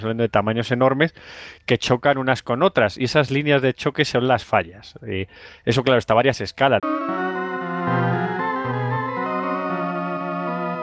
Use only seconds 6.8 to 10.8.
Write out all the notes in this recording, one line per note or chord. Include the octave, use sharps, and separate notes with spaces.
C#4 D#4
E4
F#3
F#4
C4
F3
B2 G4
F#3 G#4
C4 A4
G4
B2
G#4
C4 A4
B4
F#3
D#5
C#4 D#5
F3
C#4
F3
B3